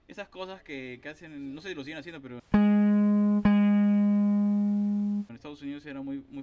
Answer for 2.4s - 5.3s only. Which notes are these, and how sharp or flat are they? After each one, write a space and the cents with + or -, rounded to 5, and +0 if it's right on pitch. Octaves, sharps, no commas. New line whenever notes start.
G#3 -5
G#3 -20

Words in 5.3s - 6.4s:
en Estados Unidos era muy, muy